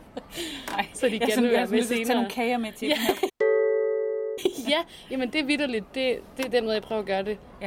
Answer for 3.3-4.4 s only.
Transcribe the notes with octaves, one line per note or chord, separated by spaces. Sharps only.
G4 A4 C#5 B6